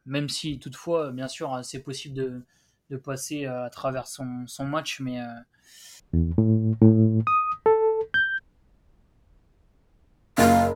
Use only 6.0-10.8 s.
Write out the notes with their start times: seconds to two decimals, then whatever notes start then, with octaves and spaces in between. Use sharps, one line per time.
6.13 E2
6.38 A2
6.82 A2
7.27 D#6
7.66 A4
8.14 G6
10.38 F#1 F5